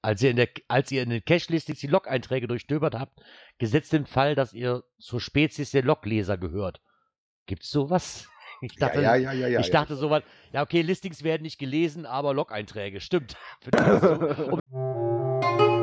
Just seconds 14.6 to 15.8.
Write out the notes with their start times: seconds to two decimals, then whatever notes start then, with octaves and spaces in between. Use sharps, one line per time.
14.69 C3
14.93 A#2
15.18 C3
15.42 A#2 F4
15.59 G#4